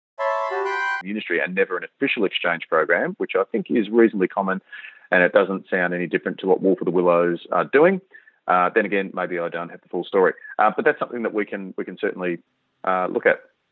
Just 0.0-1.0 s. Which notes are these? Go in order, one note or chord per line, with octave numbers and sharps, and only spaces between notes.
C#5 E5 A5 B5 C6
F#4 G4 A5
G5 B5 C6 F#6 G6